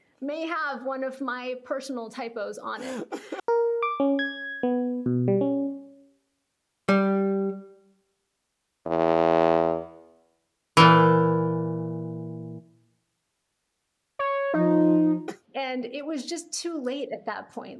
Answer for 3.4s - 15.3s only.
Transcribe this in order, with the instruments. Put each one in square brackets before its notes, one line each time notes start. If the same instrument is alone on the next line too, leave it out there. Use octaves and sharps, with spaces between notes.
[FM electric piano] A#4
D6
C#4
G#6
B3
B2
G3
C#4
[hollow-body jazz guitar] G3
[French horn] E2
[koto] A#2 E3
[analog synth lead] C#5
[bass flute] F3 [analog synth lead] D#4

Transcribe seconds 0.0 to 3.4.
may have one of my personal typos on it.